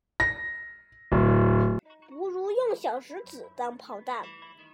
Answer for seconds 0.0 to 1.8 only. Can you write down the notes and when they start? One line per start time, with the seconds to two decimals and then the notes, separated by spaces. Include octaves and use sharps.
0.20 A#6
1.12 D1